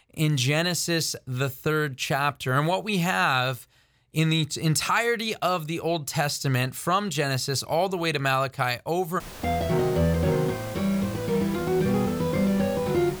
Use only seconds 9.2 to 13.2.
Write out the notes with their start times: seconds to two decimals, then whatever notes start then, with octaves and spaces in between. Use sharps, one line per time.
9.43 E2 F5
9.61 E5
9.69 C3 D#3 F#3
9.79 D#5
9.96 E2 D5
10.14 C5
10.23 C3 D#3 F#3 C#5
10.31 C5
10.48 A2 C5
10.75 E3 G3 C#5
11.02 A2 C5
11.15 B4
11.28 E3 G3 A#4
11.41 E4
11.54 E2 F4
11.67 F#4
11.80 B2 G3 G4
11.94 G#4
12.07 E2 A4
12.20 B4
12.33 B2 G3 C5
12.47 D5
12.60 G2 C#5
12.77 B4
12.86 D3 F#3 F#4
12.94 F4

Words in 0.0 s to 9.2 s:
in Genesis, the third chapter. And what we have in the entirety of the Old Testament, from Genesis all the way to Malachi, over